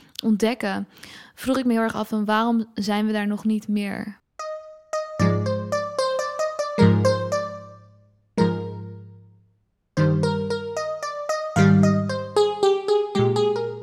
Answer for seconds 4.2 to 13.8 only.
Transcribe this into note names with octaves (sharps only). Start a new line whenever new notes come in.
D#5
D#5
G#2 F3 G#3 D5
C5
D5
C5
D5
D#5
D5
G#2 F3 G#3 A#4
C5
D5
G#2 F3 G#3 A#4
G2 D#3 G3 C5
A#4
A#4
D#5
D5
D#5
G#2 D#3 G3 F5
D#5
C5
G#4
G4
G#4
A#2 G#3 G4
G#4
A#4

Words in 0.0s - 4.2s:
ontdekken, vroeg ik me heel erg af van waarom zijn we daar nog niet meer?